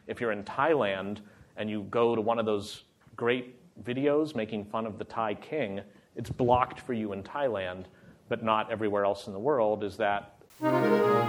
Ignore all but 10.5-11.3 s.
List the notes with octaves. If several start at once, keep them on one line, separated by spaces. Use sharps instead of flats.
C3 D#4
F4
G#3 A#4
A#4
A#2 G#4